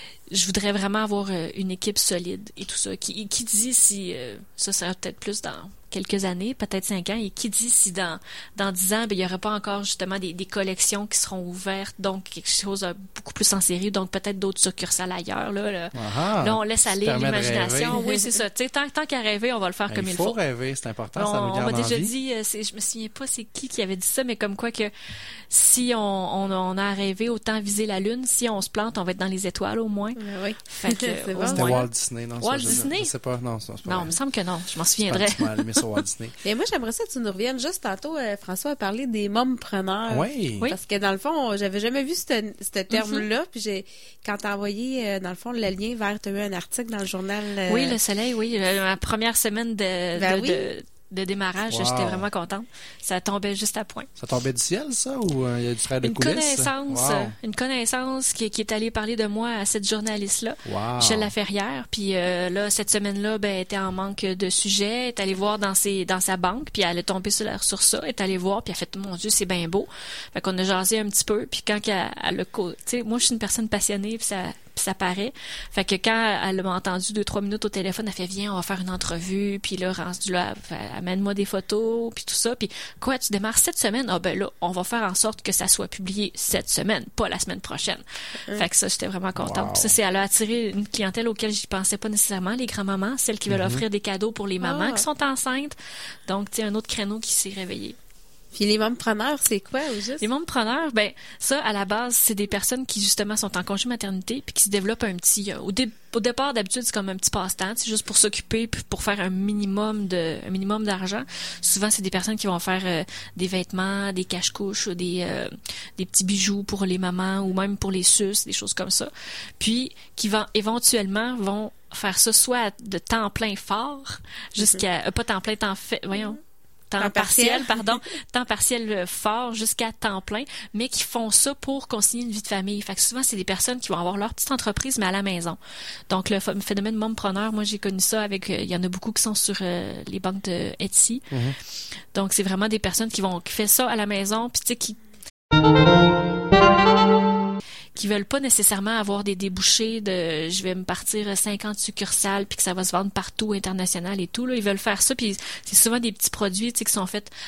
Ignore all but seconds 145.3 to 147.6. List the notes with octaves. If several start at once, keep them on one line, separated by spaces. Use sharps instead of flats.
D#3 A#4
A4
C5
D#3
F3 A#4
G3 G4
F4
G4
A4
A4